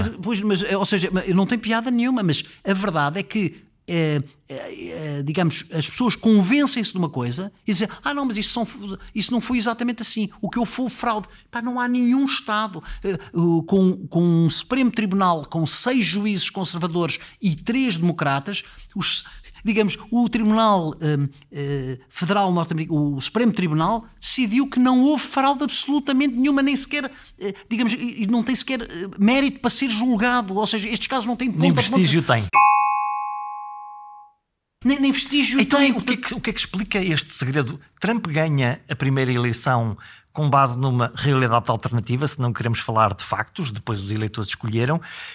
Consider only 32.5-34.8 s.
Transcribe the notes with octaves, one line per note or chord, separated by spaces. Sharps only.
G#5 C6 C#6 C#7 D#7 E7